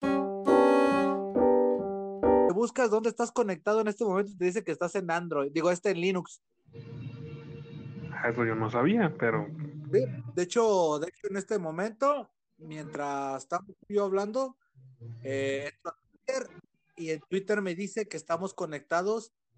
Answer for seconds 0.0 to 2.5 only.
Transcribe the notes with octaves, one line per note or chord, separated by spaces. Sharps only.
G3 C#4
B3 C#4 D4 G4 A#4
G3
B3 D4 G4 A#4
G3
B3 D4 G4 A#4